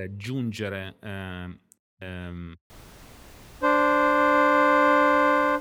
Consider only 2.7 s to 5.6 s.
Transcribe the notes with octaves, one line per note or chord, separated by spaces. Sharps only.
D4 C5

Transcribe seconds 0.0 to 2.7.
aggiungere eh, ehm,